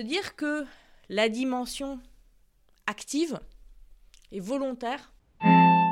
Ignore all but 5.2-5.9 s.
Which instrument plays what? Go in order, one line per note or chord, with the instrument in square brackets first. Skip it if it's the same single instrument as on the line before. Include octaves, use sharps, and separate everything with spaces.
[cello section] F3 G#3 C4 [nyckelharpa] A5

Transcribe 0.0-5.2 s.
dire que la dimension active et volontaire